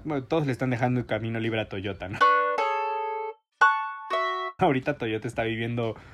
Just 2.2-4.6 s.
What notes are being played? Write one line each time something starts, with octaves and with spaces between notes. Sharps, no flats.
D4 B4 C#6 F#6
G#4 A4 C#5
A5 C#6 F#6
F#4 E5